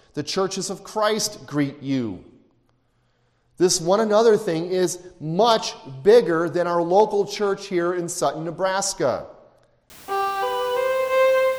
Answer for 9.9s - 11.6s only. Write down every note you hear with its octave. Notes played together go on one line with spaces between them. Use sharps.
G4
B4
C5
C5